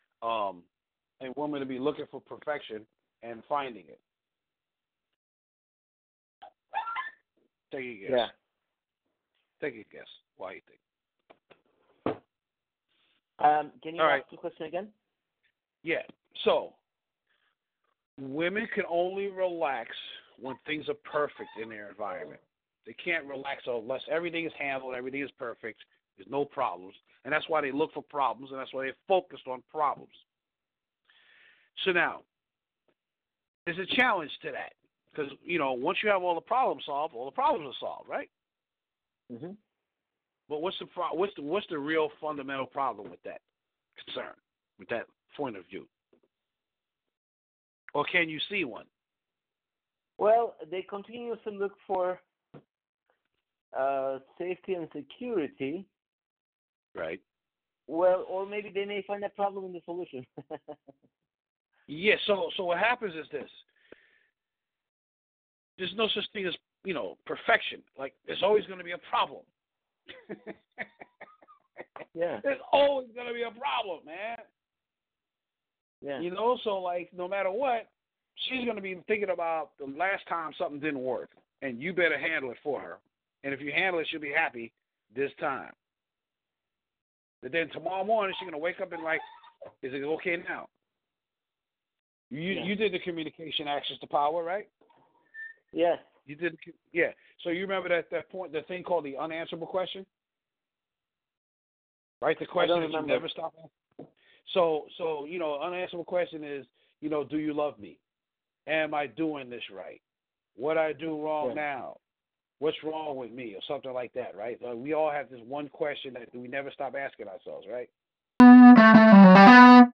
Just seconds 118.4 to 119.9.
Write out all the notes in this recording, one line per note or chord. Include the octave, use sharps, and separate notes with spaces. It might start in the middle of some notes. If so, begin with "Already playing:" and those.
Already playing: B3
A3
A3
G3
F#3
G3
B3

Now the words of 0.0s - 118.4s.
um, a woman to be looking for perfection and finding it? Take a guess. Yeah. Take a guess. Why you think? Um, can you All ask right. the question again? Yeah. So women can only relax when things are perfect in their environment. They can't relax unless everything is handled, everything is perfect, there's no problems. And that's why they look for problems and that's why they're focused on problems. So now, there's a challenge to that. Because, you know, once you have all the problems solved, all the problems are solved, right? Mm-hmm. But what's the pro- what's the what's the real fundamental problem with that concern, with that point of view? Or can you see one? Well, they continuously look for uh, safety and security. Right. Well, or maybe they may find a problem in the solution. Yeah. So so what happens is this. There's no such thing as you know perfection. Like there's always going to be a problem. yeah, There's always going to be a problem, man. yeah, You know, so like no matter what, she's going to be thinking about the last time something didn't work, and you better handle it for her. And if you handle it, she'll be happy this time. But then tomorrow morning, she's going to wake up and like, is it okay now? You Yeah. you did the communication access to power, right? yes, You did, yeah. So you remember that that point, the thing called the unanswerable question, right? The question that you never stop. asking. So so you know, unanswerable question is, you know, do you love me? Am I doing this right? What I do wrong Yeah. now? What's wrong with me, or something like that, right? Uh, we all have this one question that we never stop asking ourselves, right?